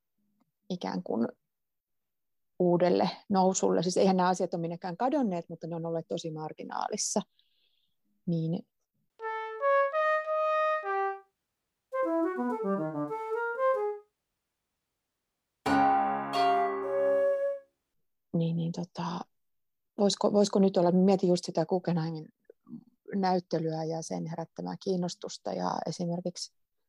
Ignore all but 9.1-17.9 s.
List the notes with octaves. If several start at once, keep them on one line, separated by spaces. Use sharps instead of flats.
A4
C#5
D#5
D#5
G4
C5
E4
F#4
B3
A4
G3
D#3
D3
A4
A#4
C5
G#4
C#2 C#4 G5 A#5 F#6
G4 F5 A#5 C#6
C#5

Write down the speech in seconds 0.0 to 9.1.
ikään kuin uudelle nousulle. Siis eihän nämä asiat ole minnekään kadonneet, mutta ne on olleet tosi marginaalissa. Niin,